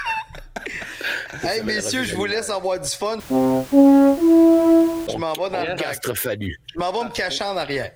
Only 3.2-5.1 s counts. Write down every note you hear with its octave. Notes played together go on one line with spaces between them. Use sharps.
C3
C#4
E4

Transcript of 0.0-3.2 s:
Hey, messieurs, je vous laisse avoir du fun.